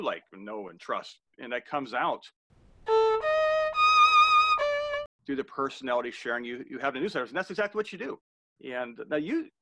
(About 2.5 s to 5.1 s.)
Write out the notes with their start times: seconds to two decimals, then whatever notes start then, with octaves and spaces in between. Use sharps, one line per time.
2.89 A4
3.23 D#5
3.76 D#6
4.60 D5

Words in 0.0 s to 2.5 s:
like and know and trust? And that comes out